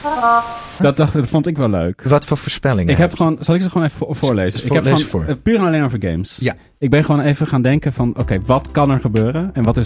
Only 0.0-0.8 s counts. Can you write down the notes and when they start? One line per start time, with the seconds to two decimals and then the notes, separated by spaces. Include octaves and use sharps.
0.04 D4
0.10 D#4
0.15 B3
0.21 A#3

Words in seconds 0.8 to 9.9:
Dat, dacht, dat vond ik wel leuk. Wat voor voorspellingen? Ik heb gewoon, zal ik ze gewoon even vo- voorlezen? voor- ik heb gewoon voor. eh, puur en alleen over games. Ja. Ik ben gewoon even gaan denken van, oké, wat kan er gebeuren en wat is